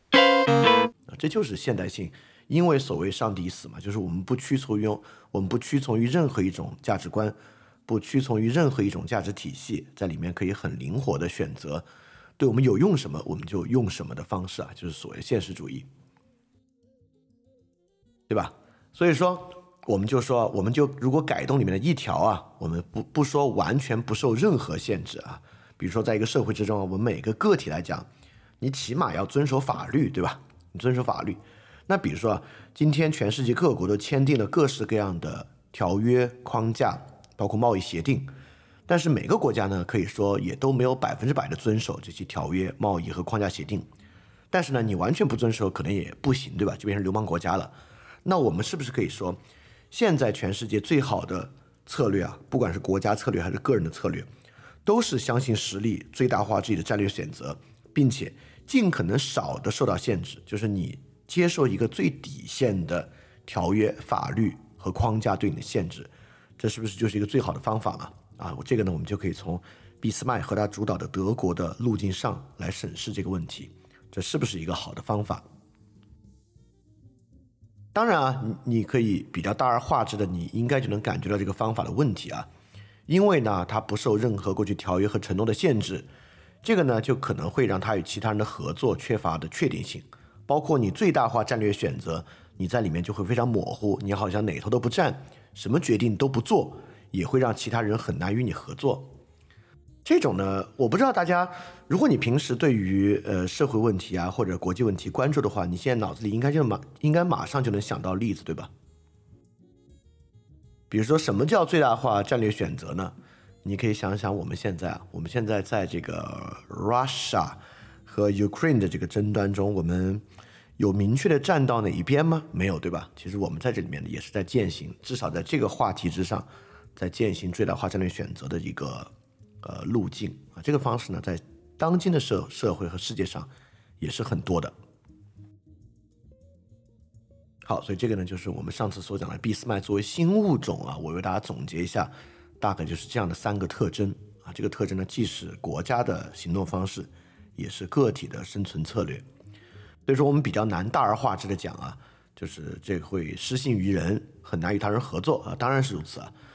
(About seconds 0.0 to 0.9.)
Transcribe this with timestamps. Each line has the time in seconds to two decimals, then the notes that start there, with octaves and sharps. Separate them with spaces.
0.14 C#4 B4 C5 F5
0.47 C#3 A#3
0.64 A2 A3 B4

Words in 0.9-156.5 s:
啊，这就是现代性，因为所谓上帝死嘛，就是我们不屈从于我们不屈从于任何一种价值观。不屈从于任何一种价值体系，在里面可以很灵活的选择，对我们有用什么我们就用什么的方式啊，就是所谓现实主义，对吧？所以说，我们就说，我们就如果改动里面的一条啊，我们不不说完全不受任何限制啊，比如说在一个社会之中，我们每个个体来讲，你起码要遵守法律，对吧？你遵守法律。那比如说，今天全世界各国都签订了各式各样的条约框架，包括贸易协定。但是每个国家呢，可以说也都没有百分之百的遵守这些条约、贸易和框架协定。但是呢，你完全不遵守可能也不行，对吧？就变成流氓国家了。那我们是不是可以说，现在全世界最好的策略啊，不管是国家策略还是个人的策略，都是相信实力，最大化自己的战略选择，并且尽可能少的受到限制，就是你接受一个最底线的条约、法律和框架对你的限制，这是不是就是一个最好的方法嘛？啊，我这个呢，我们就可以从俾斯麦和他主导的德国的路径上来审视这个问题，这是不是一个好的方法？当然啊，你你可以比较大而化之的，你应该就能感觉到这个方法的问题啊，因为呢，它不受任何过去条约和承诺的限制，这个呢，就可能会让他与其他人的合作缺乏的确定性，包括你最大化战略选择，你在里面就会非常模糊，你好像哪头都不站，什么决定都不做。也会让其他人很难与你合作。这种呢，我不知道大家，如果你平时对于呃社会问题啊或者国际问题关注的话，你现在脑子里应该就马应该马上就能想到例子，对吧？比如说，什么叫最大化战略选择呢？你可以想想，我们现在啊，我们现在在这个 Russia 和 Ukraine 的这个争端中，我们 有明确的站到哪一边吗？没有，对吧？其实我们在这里面，也是在践行，至少在这个话题之上。在践行最大化战略选择的一个呃路径啊，这个方式呢，在当今的社社会和世界上也是很多的。好，所以这个呢，就是我们上次所讲的俾斯麦作为新物种啊，我为大家总结一下，大概就是这样的三个特征啊。这个特征呢，既是国家的行动方式，也是个体的生存策略。所以说，我们比较难大而化之的讲啊，就是这会失信于人，很难与他人合作啊，当然是如此啊。